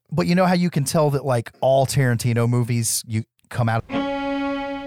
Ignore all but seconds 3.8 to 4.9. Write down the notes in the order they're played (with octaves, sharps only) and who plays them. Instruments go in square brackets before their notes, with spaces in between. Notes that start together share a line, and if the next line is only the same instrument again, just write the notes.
[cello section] C#4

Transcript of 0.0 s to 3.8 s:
But you know how you can tell that like all Tarantino movies you come out